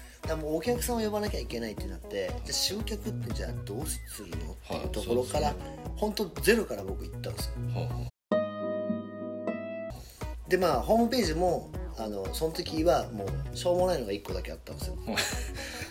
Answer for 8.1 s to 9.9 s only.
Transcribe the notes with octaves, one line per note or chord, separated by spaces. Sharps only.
G#2 D#5
G3 B3 E4
G#2
G3 B3 E4
G#2 E5